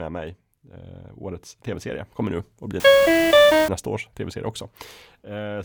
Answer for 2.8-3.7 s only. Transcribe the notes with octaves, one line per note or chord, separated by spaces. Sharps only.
C#5
E4
D5
D#4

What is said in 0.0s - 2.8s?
med mig. Eh, årets tv-serie kommer nu och blir